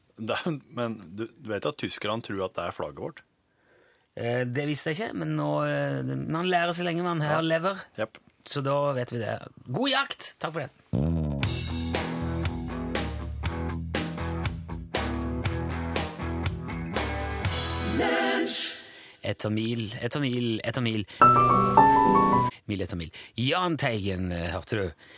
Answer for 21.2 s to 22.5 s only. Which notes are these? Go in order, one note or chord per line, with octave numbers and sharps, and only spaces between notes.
B2 E6
D6
G3 B3 C#6
C#3 A5
B5
E3 G3 B3
C#6
B2 B5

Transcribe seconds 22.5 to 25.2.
mil etter mil. Jahn Teigen, eh, hørte du.